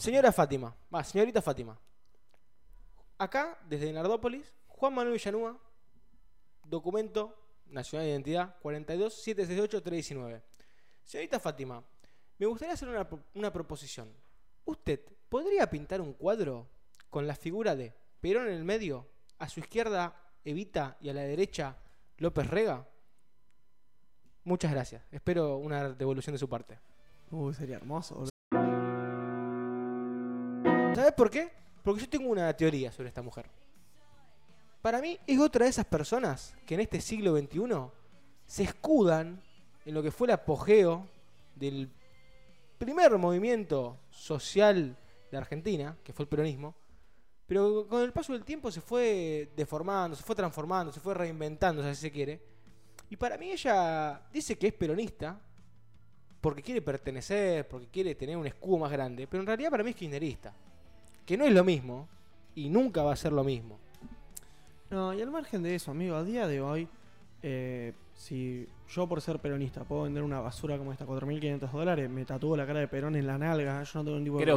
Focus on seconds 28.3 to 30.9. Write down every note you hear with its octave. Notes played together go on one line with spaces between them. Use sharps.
B2 F#3 B3 F4
F3 B3 D#4